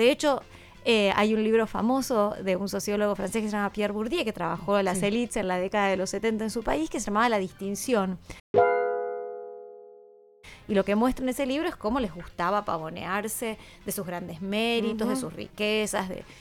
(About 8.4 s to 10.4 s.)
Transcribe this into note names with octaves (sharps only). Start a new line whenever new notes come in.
G#4 B4 F5